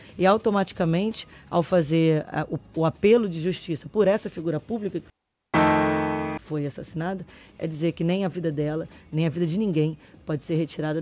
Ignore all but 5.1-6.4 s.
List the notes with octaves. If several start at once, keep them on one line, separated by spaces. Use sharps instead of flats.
F2 D#3 A3 D#4 A4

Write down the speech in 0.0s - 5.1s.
E automaticamente, ao fazer a, o, o, apelo de justiça por essa figura pública que